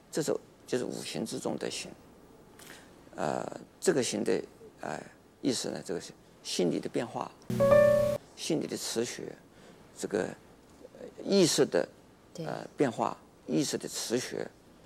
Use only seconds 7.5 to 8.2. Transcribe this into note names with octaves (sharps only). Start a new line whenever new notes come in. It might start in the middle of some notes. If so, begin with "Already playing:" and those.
Already playing: B2 F#3 A3
C#5
D5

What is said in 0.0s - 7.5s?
这是就是五行之中的行。呃，这个行的呃意思呢，这个是心理的变化，